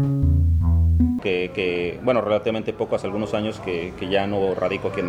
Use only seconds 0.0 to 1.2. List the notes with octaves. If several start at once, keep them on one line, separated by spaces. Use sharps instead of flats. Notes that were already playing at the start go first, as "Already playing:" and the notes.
Already playing: C#3
E2
E2
B3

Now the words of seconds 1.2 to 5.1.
Que, que, bueno, relativamente poco, hace algunos años que, que ya no radico aquí en